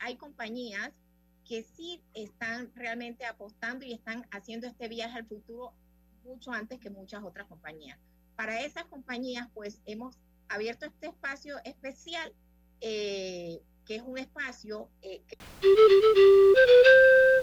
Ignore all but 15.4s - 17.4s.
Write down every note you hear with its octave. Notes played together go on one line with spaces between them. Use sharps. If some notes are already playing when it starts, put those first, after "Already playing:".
G4
A4
G4
A4
G4
C5
B4
C5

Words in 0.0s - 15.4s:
Hay compañías que sí están realmente apostando y están haciendo este viaje al futuro mucho antes que muchas otras compañías. Para esas compañías, pues hemos abierto este espacio especial eh, que es un espacio eh,